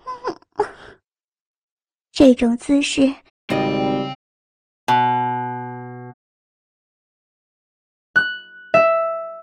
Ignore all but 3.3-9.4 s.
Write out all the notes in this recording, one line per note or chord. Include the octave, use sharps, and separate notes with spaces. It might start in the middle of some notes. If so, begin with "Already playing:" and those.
G#1 C#3 G3 C4 D5 D#5 G5
B2
F#6
E5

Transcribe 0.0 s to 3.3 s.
嗯。这种姿势